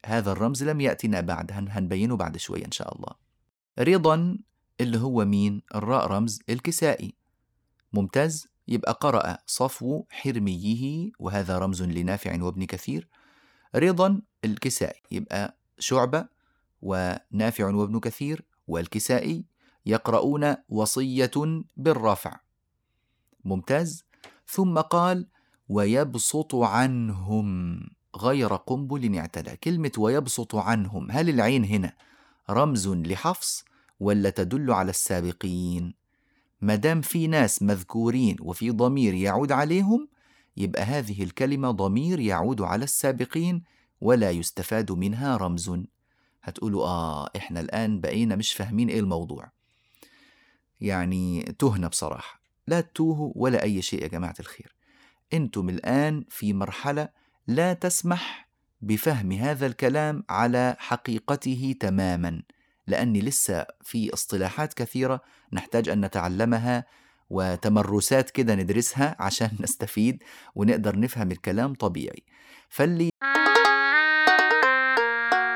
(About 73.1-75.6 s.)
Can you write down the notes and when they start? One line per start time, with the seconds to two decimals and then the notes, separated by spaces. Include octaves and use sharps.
73.23 C#4
73.35 D#4
73.46 G#4
73.55 A#4
73.65 G#4
73.93 D#4
74.27 F#4
74.39 F#4
74.51 A#4
74.63 C4 C5
74.97 A#3 A#4
75.32 F#4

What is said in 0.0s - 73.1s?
هذا الرمز لم يأتنا بعد. هنبينه بعد شوية إن شاء الله. رضا اللي هو مين؟ الراء رمز الكسائي. ممتاز؟ يبقى قرأ صفو حرميه وهذا رمز لنافع وابن كثير. رضا الكسائي يبقى شعبة ونافع وابن كثير. والكسائي يقرؤون وصية بالرفع. ممتاز. ثم قال ويبسط عنهم غير قنبل اعتلى كلمة ويبسط عنهم هل العين هنا رمز لحفص ولا تدل على السابقين؟ مدام في ناس مذكورين وفي ضمير يعود عليهم يبقى هذه الكلمة ضمير يعود على السابقين ولا يستفاد منها رمز. هتقولوا آه إحنا الآن بقينا مش فاهمين إيه الموضوع. يعني تهنا بصراحة. لا تتوهوا ولا أي شيء يا جماعة الخير. أنتم الآن في مرحلة لا تسمح بفهم هذا الكلام على حقيقته تماما. لأني لسه في اصطلاحات كثيرة نحتاج أن نتعلمها وتمرسات كده ندرسها عشان نستفيد ونقدر نفهم الكلام طبيعي. فاللي